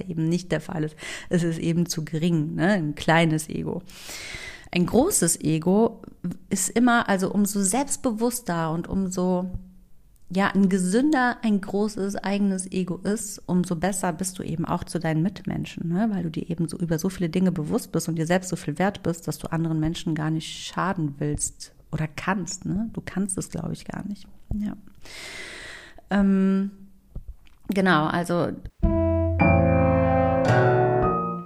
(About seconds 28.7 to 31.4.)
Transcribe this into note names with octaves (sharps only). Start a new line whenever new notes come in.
F2 G#3 E4
A1 C4 C#4 D7
B2 D3
A#2 F3 D#6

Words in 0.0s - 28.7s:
ja eben nicht der Fall ist. Es ist eben zu gering, ne? ein kleines Ego. Ein großes Ego ist immer, also umso selbstbewusster und umso ja, ein gesünder, ein großes eigenes Ego ist, umso besser bist du eben auch zu deinen Mitmenschen, ne? weil du dir eben so über so viele Dinge bewusst bist und dir selbst so viel wert bist, dass du anderen Menschen gar nicht schaden willst oder kannst. Ne? Du kannst es, glaube ich, gar nicht. Ja. Ähm, genau, also